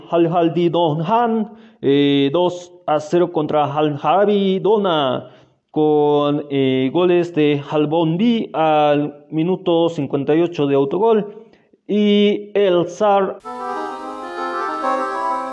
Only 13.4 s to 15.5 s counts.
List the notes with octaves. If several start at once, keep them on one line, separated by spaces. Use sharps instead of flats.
B3 A4
G4
G#4
D#4
C4
G#4
F4
C4 A4
G4
A4
D#4
C4 C#5
G4
E4
C4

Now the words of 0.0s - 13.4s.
Al Haldi Donhan 2 eh, a 0 contra Al Harabi Dona con eh, goles de Halbondi al minuto 58 de autogol y El Zar